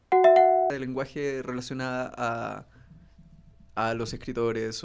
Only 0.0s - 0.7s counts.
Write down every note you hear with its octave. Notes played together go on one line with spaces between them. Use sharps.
F#4 F#5
E5
F#5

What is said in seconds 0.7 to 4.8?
de lenguaje relacionada a, a los escritores